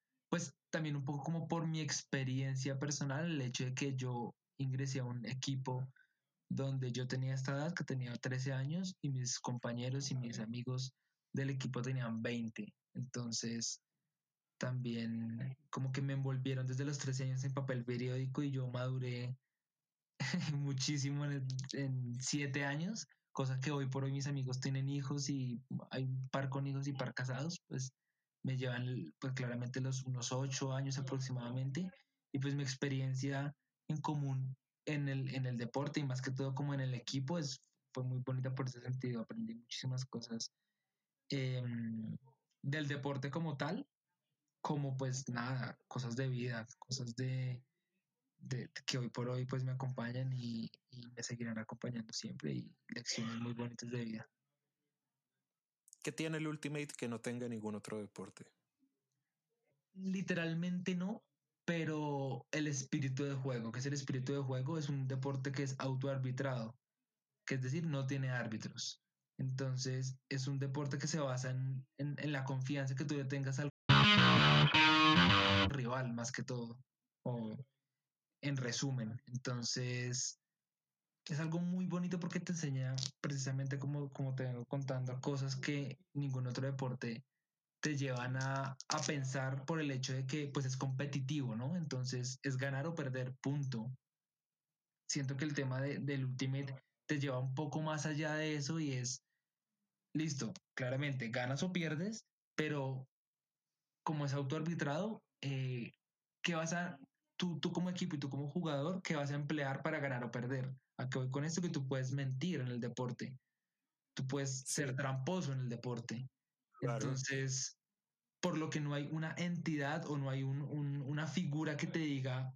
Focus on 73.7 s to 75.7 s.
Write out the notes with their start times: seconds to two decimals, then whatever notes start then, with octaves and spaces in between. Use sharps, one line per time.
73.90 C#2
74.04 G#3
74.18 B1
74.38 D2
74.75 D#3
75.17 F2
75.30 G2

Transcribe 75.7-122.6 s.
rival, más que todo, o en resumen. Entonces, es algo muy bonito porque te enseña precisamente como, como te vengo contando, cosas que ningún otro deporte te llevan a, pensar por el hecho de que pues es competitivo, ¿no? Entonces es ganar o perder, punto. Siento que el tema del Ultimate te lleva un poco más allá de eso y es listo, claramente ganas o pierdes, pero como es autoarbitrado, eh, ¿qué vas a, tú, tú como equipo y tú como jugador, qué vas a emplear para ganar o perder? ¿A qué voy con esto? Que tú puedes mentir en el deporte, tú puedes ser tramposo en el deporte. Entonces, por lo que no hay una entidad o no hay una figura que te diga